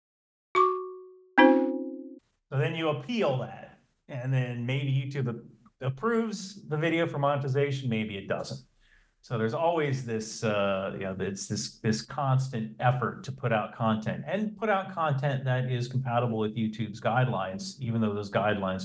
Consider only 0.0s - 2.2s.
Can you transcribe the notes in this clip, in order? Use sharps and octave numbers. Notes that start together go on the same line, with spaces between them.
F#4 C#6 D6
C4 C#4 D#4 F4 C5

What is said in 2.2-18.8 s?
So then you appeal that, and then maybe YouTube approves the video for monetization, maybe it doesn't. So there's always this, uh, you know, it's this this constant effort to put out content and put out content that is compatible with YouTube's guidelines, even though those guidelines